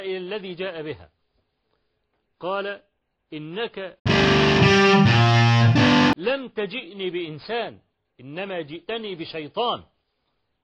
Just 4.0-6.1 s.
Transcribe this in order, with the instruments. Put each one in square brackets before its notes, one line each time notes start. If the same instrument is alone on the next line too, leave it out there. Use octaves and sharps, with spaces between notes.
[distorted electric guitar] D2 G3
G3
A#2
B3 D4